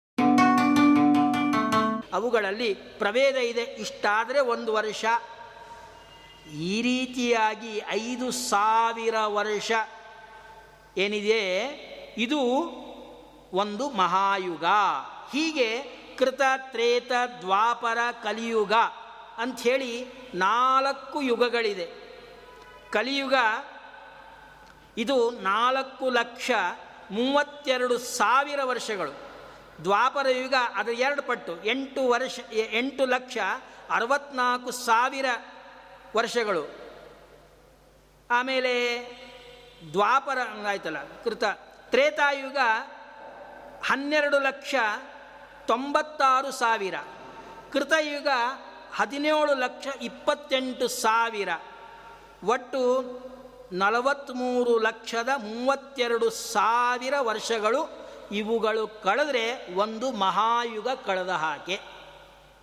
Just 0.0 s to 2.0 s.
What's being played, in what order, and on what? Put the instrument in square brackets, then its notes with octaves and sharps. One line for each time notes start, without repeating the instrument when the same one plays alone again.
[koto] D3 [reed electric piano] B3
[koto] F#4
D4
D4
D3
D3
D4
A3
A3